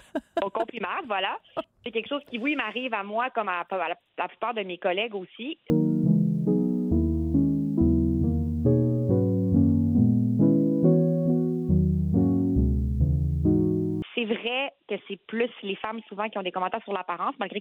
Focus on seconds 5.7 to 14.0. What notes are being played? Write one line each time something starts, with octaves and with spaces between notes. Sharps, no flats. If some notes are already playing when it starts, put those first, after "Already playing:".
Already playing: D#3 F#3 A#3 D#4 A#4
C#3 E3 G#3
F#3 B3 D#4 G#4
D#2 D#3 A#3 E4
D#3 G#3 C#4
D#2 C#3 F#3 B3 E4
E2 D#3 A#3
B2 A#3 D#4 G#4 C#5
G#2 F#3 C#4 F#4 B4
F#2 D#3 A#3 C#4
A#2 G#3 B3
D#3 G#3 C#4 E4 B4
E3 B3 F#4 C#5
E3 B3 F#4
E2 D#3 F#3
G#2 F#3 A#3 C#4 F#4
C#2 B2 G#3
D#2 C#3 E3
G#2 E3 G#3 D#4 F#4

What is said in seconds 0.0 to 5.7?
un complimarde, voilà. C'est quelque chose qui, oui, m'arrive à moi comme à, la, la, plupart de mes collègues aussi.